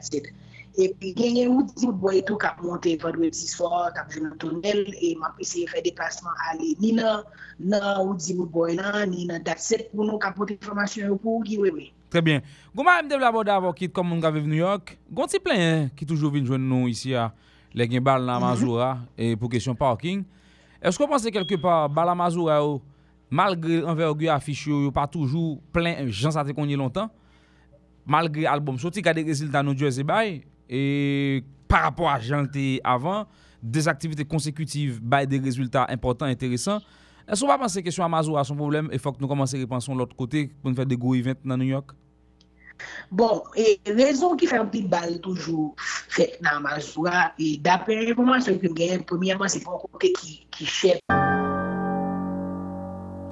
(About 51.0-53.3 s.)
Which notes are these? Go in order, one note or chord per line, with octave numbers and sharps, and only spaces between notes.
F#1 F#2 G5 D6 G6 A6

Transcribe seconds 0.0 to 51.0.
set. E pi genye ou di ou boye tou kap monte vandwezi swa, kap jen nan tonel, e map ese fè deplasman ale ni nan, nan ou di ou boye nan, ni nan dat set pou nou kap pote informasyon pou ou giwe we. Très bien. Gouman mdem la boda avon kit kom moun ka vive New York. Gon ti plen hein, ki toujou vin jwen nou isi a le gen bal nan Mazoura e pou kesyon parking. Esko panse kelke pa bal nan Mazoura ou malgre envergu afish yo yo pa toujou plen jan sa te konye lontan malgre album soti kade reziltan nou Jersey bay e par rapport a jan te avan des aktivite konsekutiv bay de rezultat important interesant. Esko pa panse kesyon a Mazoura son problem e fok nou komanse repanson lot kote pou nou fè de go event nan New York? Bon, e rezon ki fè an pil bal toujou fèt nan Mansoura, e dapè informasyon ki gen, premièman se fè kote ki, ki chè